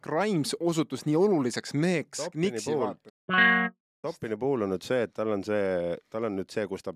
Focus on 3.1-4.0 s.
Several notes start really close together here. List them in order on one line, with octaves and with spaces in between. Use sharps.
F#3 F#4 A#3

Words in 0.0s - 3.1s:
Grimes osutus nii oluliseks meheks Nixi vaatest.